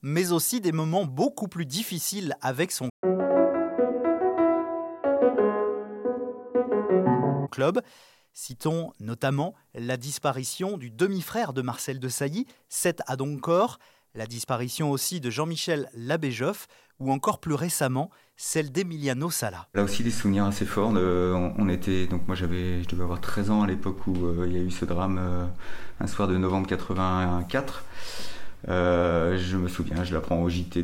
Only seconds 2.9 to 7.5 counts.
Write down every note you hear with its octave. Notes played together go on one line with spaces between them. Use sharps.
F#3
C#4
C#4
E4
E4
B3
E4
F#4
E4
C#4
B3
G#3
B3
B3
G#3
F#3
B2
C#3